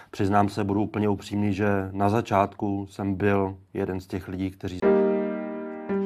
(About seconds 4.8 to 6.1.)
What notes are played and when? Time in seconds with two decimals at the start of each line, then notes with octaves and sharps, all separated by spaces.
4.82 G3 A#3 D#4 G4
5.89 G3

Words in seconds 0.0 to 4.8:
Přiznám se, budu úplně upřímný, že na začátku jsem byl jeden z těch lidí, kteří